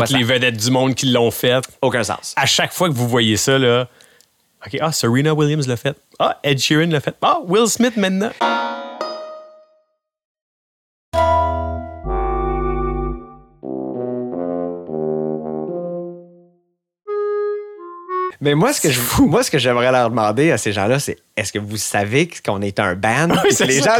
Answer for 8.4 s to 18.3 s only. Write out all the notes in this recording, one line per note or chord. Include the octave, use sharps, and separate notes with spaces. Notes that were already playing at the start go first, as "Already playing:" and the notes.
A#3 B3 C#4 D#4
D#5
E2 E4 F5 B5
G1 F#4 G5 D6
C2
B2
F2
D#2
D#2
F3
G#4
F4
F#4